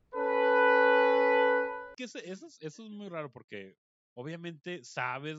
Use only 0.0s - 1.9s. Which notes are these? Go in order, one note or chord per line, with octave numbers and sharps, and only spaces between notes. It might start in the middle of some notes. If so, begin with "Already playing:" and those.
C#4 A4 B4